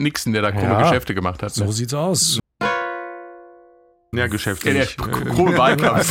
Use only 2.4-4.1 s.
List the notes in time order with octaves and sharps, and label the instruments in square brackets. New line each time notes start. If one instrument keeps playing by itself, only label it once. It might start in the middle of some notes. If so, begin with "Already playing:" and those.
[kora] F4 B4 C#5